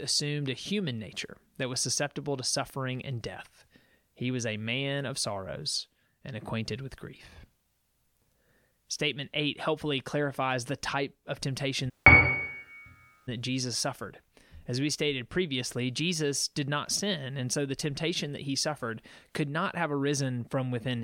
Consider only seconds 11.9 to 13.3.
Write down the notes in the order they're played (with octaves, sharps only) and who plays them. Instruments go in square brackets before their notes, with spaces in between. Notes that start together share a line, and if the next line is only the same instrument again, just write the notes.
[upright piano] C#7